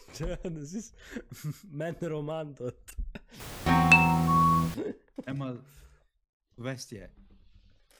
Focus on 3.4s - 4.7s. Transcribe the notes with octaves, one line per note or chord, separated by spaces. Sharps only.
E2 F#3 C4 F#4
A#5 E7
C#6